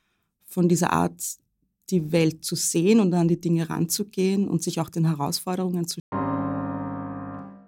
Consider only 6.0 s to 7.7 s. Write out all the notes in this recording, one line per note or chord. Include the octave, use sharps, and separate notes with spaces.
G#1 G3 C#4 A#5 C6